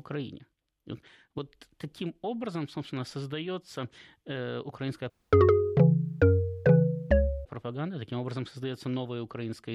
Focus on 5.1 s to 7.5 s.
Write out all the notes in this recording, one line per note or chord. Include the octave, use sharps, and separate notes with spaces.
F#2 G#4
F#4
G#4
C#3 E3
F#2 A#4
C#3 E3 B4
C#2 C#5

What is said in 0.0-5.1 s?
Украине. Вот- таким образом, собственно, создается э, украинская